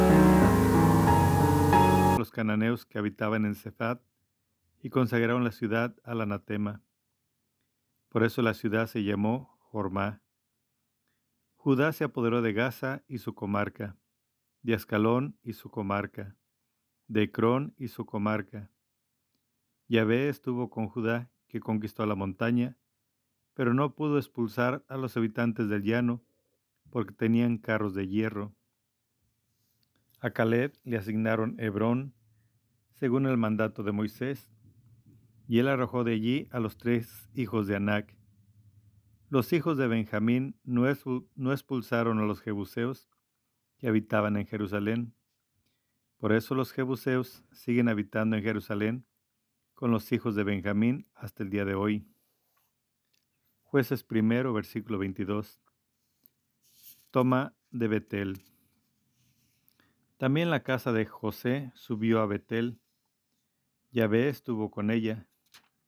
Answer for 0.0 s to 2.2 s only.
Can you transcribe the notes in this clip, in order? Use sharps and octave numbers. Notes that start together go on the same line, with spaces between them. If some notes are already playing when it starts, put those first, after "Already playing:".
Already playing: D2 F#3
D#3
G#1
E3
F#1 G#5 A#5
D3
F#3 G#5 A#5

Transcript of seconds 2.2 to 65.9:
los cananeos que habitaban en Cefat y consagraron la ciudad al anatema. Por eso la ciudad se llamó Jormá. Judá se apoderó de Gaza y su comarca, de Ascalón y su comarca, de Ecrón y su comarca. Yahvé estuvo con Judá, que conquistó la montaña, pero no pudo expulsar a los habitantes del llano, porque tenían carros de hierro. A Caleb le asignaron Hebrón, según el mandato de Moisés, y él arrojó de allí a los tres hijos de Anac. Los hijos de Benjamín no, expulsaron a los jebuseos que habitaban en Jerusalén. Por eso los jebuseos siguen habitando en Jerusalén con los hijos de Benjamín hasta el día de hoy. Jueces primero, versículo 22. Toma de Betel. También la casa de José subió a Betel. Yahvé estuvo con ella.